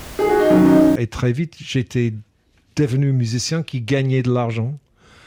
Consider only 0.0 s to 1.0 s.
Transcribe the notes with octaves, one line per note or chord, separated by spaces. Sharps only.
G#4
F#4
D#4
F#2 D#3 F#3 C#4
D#4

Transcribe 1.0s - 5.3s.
Et très vite, j'étais devenu musicien qui gagnait de l'argent.